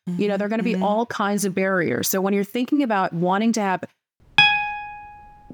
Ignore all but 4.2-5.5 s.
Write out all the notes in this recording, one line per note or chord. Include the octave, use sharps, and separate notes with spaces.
G#5